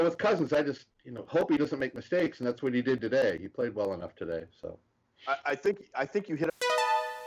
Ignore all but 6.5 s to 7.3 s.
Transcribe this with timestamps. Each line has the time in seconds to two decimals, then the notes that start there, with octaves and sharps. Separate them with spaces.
6.61 B4
6.70 D#5
6.78 A5